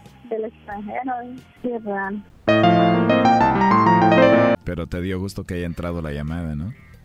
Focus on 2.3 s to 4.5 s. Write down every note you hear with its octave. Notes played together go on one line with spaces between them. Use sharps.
A2 D#5
F3 F5
A2
A#3
C4 D#5
A#2 G5
C2 A5
G3
A#5
A2 C6
F3 A#5
A2 G5
D#5
C4 C5
D5
A#2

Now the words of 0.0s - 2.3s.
del extranjero. Y raro.